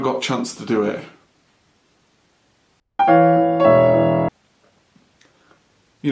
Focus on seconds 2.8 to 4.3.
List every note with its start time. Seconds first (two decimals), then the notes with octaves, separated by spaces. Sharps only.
2.99 G5
3.07 E3 C#5 F5
3.36 E3
3.60 C#5
3.64 E1 E5
3.93 E3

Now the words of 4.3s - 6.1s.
You